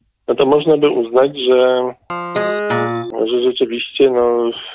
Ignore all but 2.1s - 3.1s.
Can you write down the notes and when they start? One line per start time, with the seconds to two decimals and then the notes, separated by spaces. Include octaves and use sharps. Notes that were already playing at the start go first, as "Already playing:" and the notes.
Already playing: F3
2.35 G#3 F#4
2.70 A#2 F4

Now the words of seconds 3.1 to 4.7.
że rzeczywiście no,